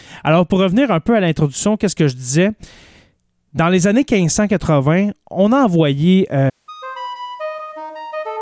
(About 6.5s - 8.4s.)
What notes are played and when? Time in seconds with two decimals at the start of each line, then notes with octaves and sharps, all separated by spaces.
6.68 D#6
6.83 C5
6.96 B5
7.16 B5
7.40 D#5
7.59 D#5
7.77 D#4
7.95 A#5
8.13 D#5
8.26 A4